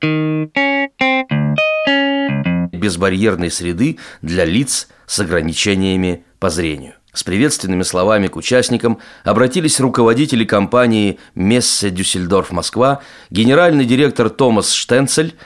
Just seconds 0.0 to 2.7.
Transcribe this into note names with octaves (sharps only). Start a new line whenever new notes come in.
D#3
C#4
C4
D2
D#5
C#4
C#2
F2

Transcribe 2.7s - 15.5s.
безбарьерной среды для лиц с ограничениями по зрению. С приветственными словами к участникам обратились руководители компании «Мессе Дюссельдорф Москва», генеральный директор Томас Штенцель